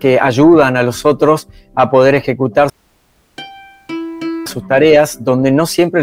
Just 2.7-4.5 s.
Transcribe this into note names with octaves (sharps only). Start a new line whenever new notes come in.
G5
E4
E4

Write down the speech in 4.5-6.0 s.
sus tareas, donde no siempre